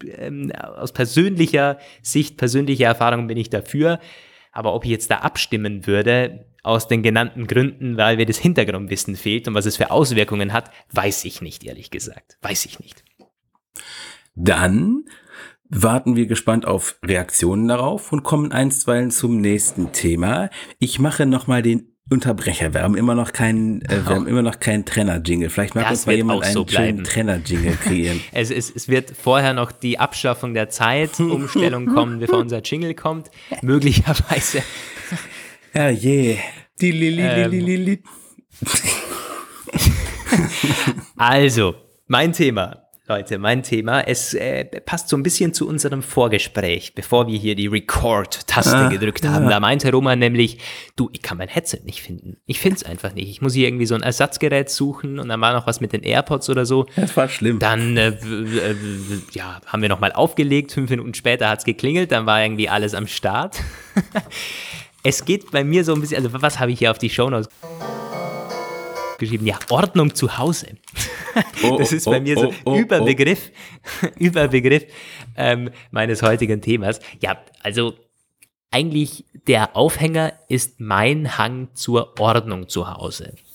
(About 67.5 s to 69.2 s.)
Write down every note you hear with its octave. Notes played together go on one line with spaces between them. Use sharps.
E3
C#3 A3 A#3 G4
D3 F3 G#3 C#6
E4 F4 A4 B4 C#5 F5
B4 C5 D5 F5 F#5 G#5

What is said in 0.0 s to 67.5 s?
ähm, aus persönlicher Sicht, persönlicher Erfahrung bin ich dafür. Aber ob ich jetzt da abstimmen würde, aus den genannten Gründen, weil mir das Hintergrundwissen fehlt und was es für Auswirkungen hat, weiß ich nicht, ehrlich gesagt. Weiß ich nicht. Dann warten wir gespannt auf Reaktionen darauf und kommen einstweilen zum nächsten Thema. Ich mache nochmal den Unterbrecher. Wir haben immer noch keinen, äh, wir haben immer noch keinen Trenner-Jingle. Vielleicht mag das uns mal jemand einen so schönen Trenner-Jingle kreieren. es, es, es wird vorher noch die Abschaffung der Zeitumstellung kommen, bevor unser Jingle kommt. Möglicherweise. Ja, je. Die Lili, ähm, Lili, Lili. also, mein Thema. Leute, mein Thema. Es äh, passt so ein bisschen zu unserem Vorgespräch, bevor wir hier die Record-Taste ah, gedrückt haben. Ja. Da meinte Roman nämlich, du, ich kann mein Headset nicht finden. Ich finde es einfach nicht. Ich muss hier irgendwie so ein Ersatzgerät suchen und dann war noch was mit den AirPods oder so. Das war schlimm. Dann äh, äh, ja, haben wir nochmal aufgelegt. Fünf Minuten später hat es geklingelt. Dann war irgendwie alles am Start. es geht bei mir so ein bisschen, also was habe ich hier auf die Shownotes